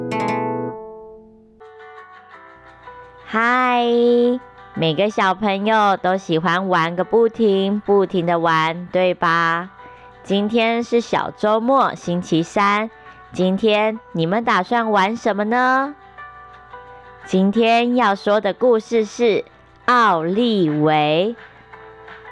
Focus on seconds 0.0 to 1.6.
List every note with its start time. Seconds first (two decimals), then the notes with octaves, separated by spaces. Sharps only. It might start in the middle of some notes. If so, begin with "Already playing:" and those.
Already playing: B2 F3 B3 E4 G#4 B4
0.11 A3
0.20 G#3
0.28 A3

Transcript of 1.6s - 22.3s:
嗨，每个小朋友都喜欢玩个不停，不停的玩，对吧？今天是小周末，星期三。今天你们打算玩什么呢？今天要说的故事是奥利维，